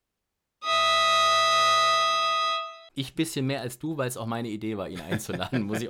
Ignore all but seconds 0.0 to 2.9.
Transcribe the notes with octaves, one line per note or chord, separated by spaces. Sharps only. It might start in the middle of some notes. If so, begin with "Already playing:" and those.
E5 D#6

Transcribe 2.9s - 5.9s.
Ich bisschen mehr als du, weil es auch meine Idee war, ihn einzuladen, muss ich